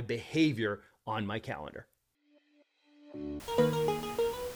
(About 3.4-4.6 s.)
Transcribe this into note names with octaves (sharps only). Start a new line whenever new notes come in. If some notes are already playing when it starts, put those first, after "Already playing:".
A#4
D#3 A#3 B4
A#4
G#4
G#4
A#4
B4